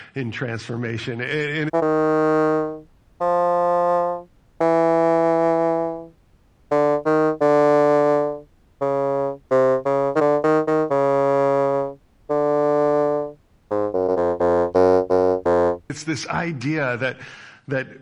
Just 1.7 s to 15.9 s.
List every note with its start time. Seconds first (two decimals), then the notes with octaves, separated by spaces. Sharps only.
1.73 E3
1.82 D#3
3.21 F3
4.61 E3
6.71 D3
7.06 D#3
7.41 D3
8.81 C#3
9.51 C3
9.86 C#3
10.16 D#3
10.21 D3
10.44 D#3
10.67 D#3
10.91 C#3
12.30 D3
13.71 G#2
13.94 F#2
14.08 F#2
14.16 F2
14.40 F2
14.75 F#2
15.10 F#2
15.46 F2